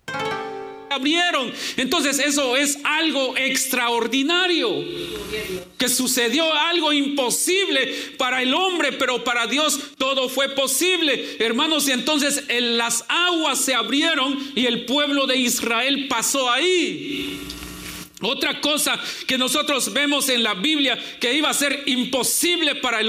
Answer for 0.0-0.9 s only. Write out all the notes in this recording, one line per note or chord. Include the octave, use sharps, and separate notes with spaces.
C5
C#4
A4
C#5
G4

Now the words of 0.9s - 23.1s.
abrieron. Entonces eso es algo extraordinario. Que sucedió algo imposible para el hombre, pero para Dios todo fue posible. Hermanos, y entonces en las aguas se abrieron y el pueblo de Israel pasó ahí. Otra cosa que nosotros vemos en la Biblia que iba a ser imposible para el